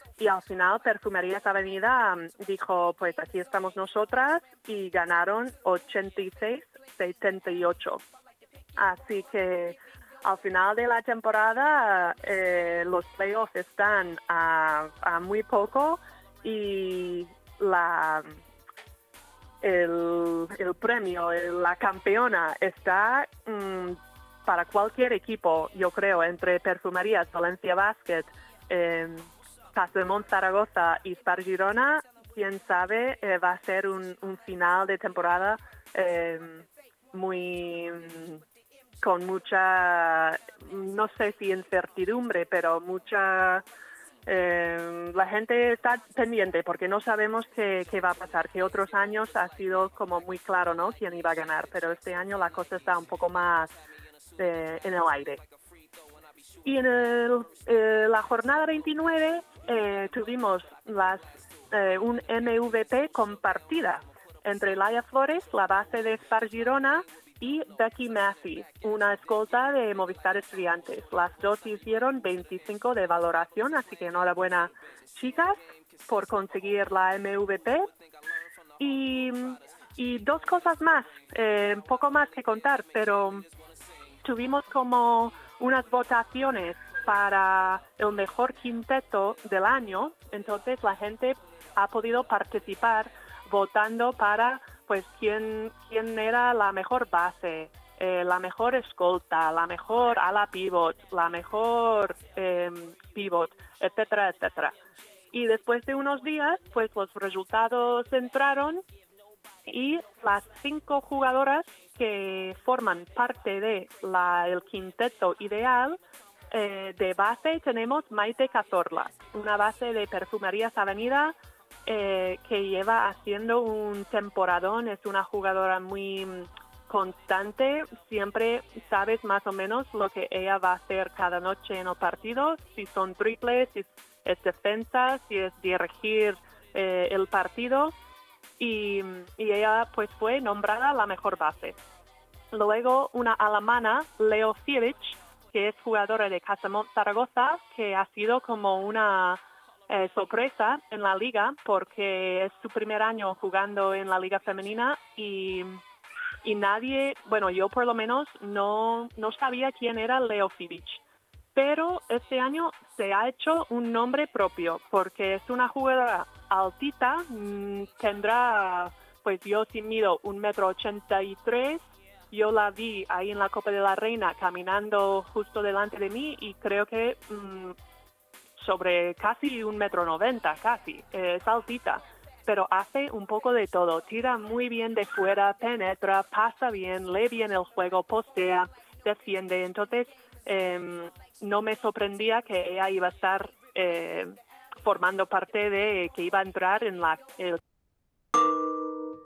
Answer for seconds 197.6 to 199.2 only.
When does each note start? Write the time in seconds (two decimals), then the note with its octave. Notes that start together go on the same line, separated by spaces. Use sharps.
198.34 D#4 A#4 B4 D6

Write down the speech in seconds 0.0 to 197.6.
Y al final Perfumerías Avenida mm, dijo, pues aquí estamos nosotras y ganaron 86 78. Así que al final de la temporada eh, los playoffs están a, muy poco y la el, premio, la campeona está mm, para cualquier equipo, yo creo, entre Perfumerías, Valencia Basket, eh, Castellón Zaragoza y Spar Girona, quién sabe, eh, va a ser un, final de temporada eh, muy con mucha, no sé si incertidumbre, pero mucha... Eh, la gente está pendiente porque no sabemos qué, va a pasar, que otros años ha sido como muy claro, ¿no? Quién iba a ganar, pero este año la cosa está un poco más eh, en el aire. Y en eh, la jornada 29 tuvimos las, un MVP compartida entre Laia Flores, la base de Spar Girona, y Becky Massey, una escolta de Movistar Estudiantes. Las dos hicieron 25 de valoración, así que enhorabuena, chicas, por conseguir la MVP. Y, dos cosas más, eh, poco más que contar, pero tuvimos como unas votaciones para el mejor quinteto del año, entonces la gente ha podido participar votando para pues quién, quién era la mejor base, eh, la mejor escolta, la mejor ala pivot, la mejor em, pivot, etcétera, etcétera. Y después de unos días, pues los resultados entraron y las cinco jugadoras que forman parte de la, el quinteto ideal eh, de base tenemos Maite Cazorla, una base de Perfumerías Avenida eh, que lleva haciendo un temporadón, es una jugadora muy constante, siempre sabes más o menos lo que ella va a hacer cada noche en el partido, si son triples, si es defensa, si es dirigir eh, el partido y, ella pues fue nombrada la mejor base. Luego una alemana, Leo Filich, que es jugadora de Casamont Zaragoza, que ha sido como una eh, sorpresa en la liga porque es su primer año jugando en la liga femenina y, y nadie, bueno, yo por lo menos no, no sabía quién era Leo Filich pero este año se ha hecho un nombre propio porque es una jugadora altita, mm, tendrá, pues yo sin mido un metro ochenta y tres, yo la vi ahí en la Copa de la Reina caminando justo delante de mí y creo que mm, sobre casi un metro noventa, casi, es altita, pero hace un poco de todo, tira muy bien de fuera, penetra, pasa bien, lee bien el juego, postea, defiende, entonces em, no me sorprendía que ella iba a estar eh, formando parte de que iba a entrar en la, el